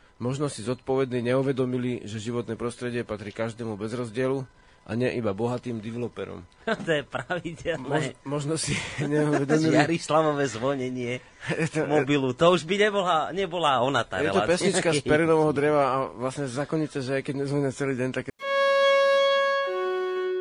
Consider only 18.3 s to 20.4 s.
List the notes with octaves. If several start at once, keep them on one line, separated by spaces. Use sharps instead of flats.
C#5
F#4